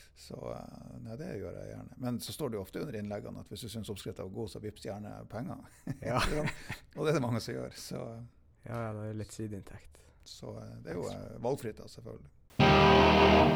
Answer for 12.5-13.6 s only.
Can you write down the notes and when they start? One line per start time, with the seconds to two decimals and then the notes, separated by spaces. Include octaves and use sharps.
12.60 D#2 G3